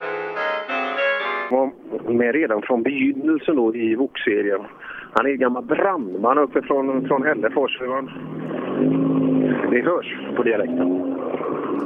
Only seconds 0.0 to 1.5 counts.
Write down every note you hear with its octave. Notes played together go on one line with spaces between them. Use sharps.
F2 G#2 E3
D#2 G#3 C#4 A4 D#5
G2 D3 F#3 G#3 C4
E3 G#3 A#4 C#5
F#2 B2 G3 F4 G#4 D5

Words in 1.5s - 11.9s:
var med redan från begynnelsen då i VOK-serien. Han är gammal brandman uppe från, från Hällefors. Det hörs på dialekten.